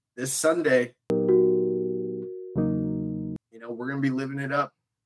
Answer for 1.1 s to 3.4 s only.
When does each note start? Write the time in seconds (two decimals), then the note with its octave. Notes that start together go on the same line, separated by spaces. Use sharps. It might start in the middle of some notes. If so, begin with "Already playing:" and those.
Already playing: A#2 F#3 B3 D#4 G4 A#4
1.29 F#4
2.55 E2 C#3 F#3 A#3 D#4